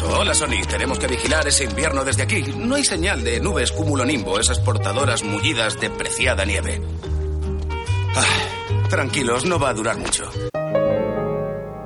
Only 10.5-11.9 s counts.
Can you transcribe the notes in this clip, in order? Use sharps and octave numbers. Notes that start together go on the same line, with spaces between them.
D#3 D#5
G#2 C#5
A1 C5
A4
F#3
D#3 G#4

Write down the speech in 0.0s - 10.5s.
Hola, Sony. Tenemos que vigilar ese invierno desde aquí. No hay señal de nubes cumulonimbo, esas portadoras mullidas de preciada nieve. Ah, tranquilos, no va a durar mucho.